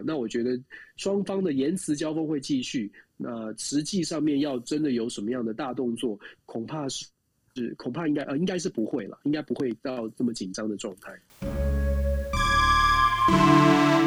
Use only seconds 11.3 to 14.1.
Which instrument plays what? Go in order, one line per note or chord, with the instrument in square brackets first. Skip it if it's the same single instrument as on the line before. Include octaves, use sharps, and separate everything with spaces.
[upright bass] C#2 A3 [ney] C#5
[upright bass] D1 [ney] C6 [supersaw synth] D6 G#6
[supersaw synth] D3 E4 [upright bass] F#3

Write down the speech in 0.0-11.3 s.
那我觉得双方的言辞交锋会继续。那实际上面要真的有什么样的大动作，恐怕是。是恐怕应该呃应该是不会了，应该不会到这么紧张的状态。